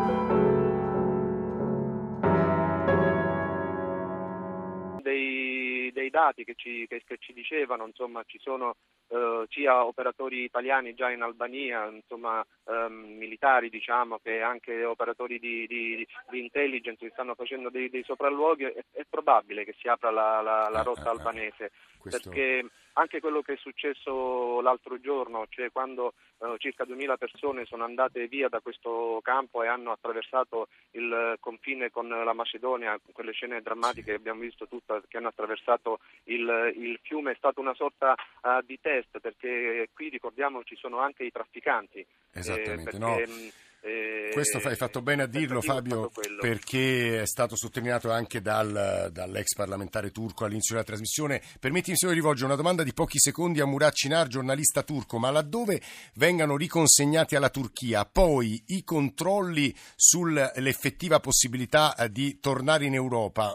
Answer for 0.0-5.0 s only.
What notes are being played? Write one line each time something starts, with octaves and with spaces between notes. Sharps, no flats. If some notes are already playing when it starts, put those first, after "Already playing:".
Already playing: C#2 F#3 A3 G5 B5
B4
C#2 C#3 F#3 A3 A4
C#2 C#3 F#3 A3
C#2 C#3 F#3 A3
F#2 E3 G3
F#2 E3 G3 C#5